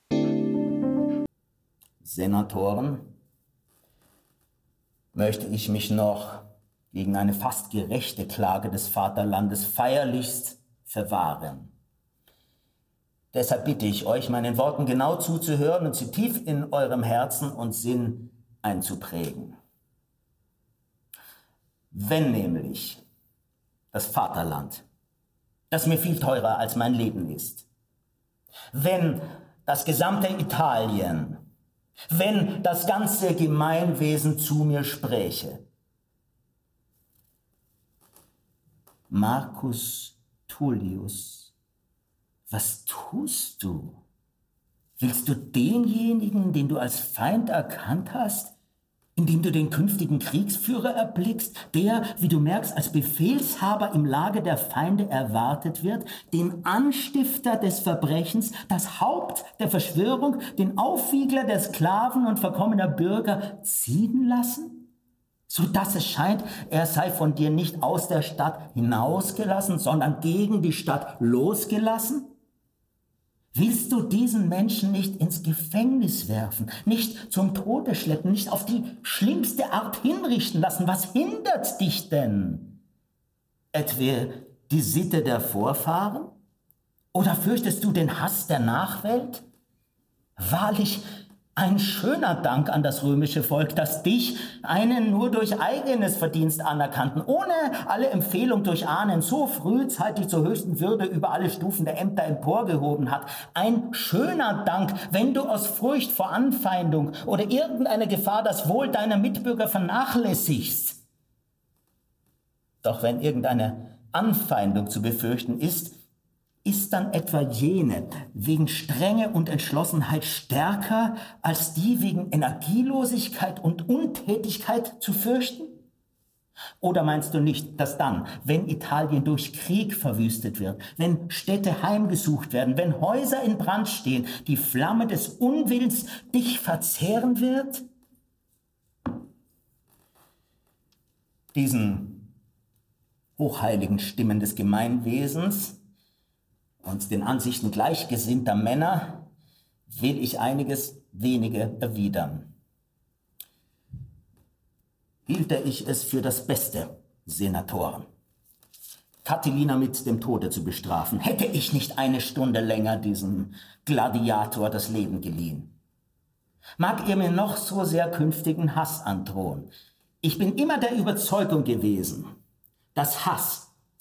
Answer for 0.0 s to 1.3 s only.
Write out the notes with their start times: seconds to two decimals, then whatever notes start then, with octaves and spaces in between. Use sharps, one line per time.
0.11 D3 A3 C4 D4 E4 G4
0.54 D4
0.68 D4
0.82 C4
0.96 D4